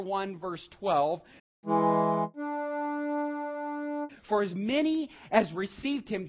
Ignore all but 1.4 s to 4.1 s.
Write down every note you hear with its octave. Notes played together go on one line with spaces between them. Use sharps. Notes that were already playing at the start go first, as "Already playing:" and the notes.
E3 G#3
D4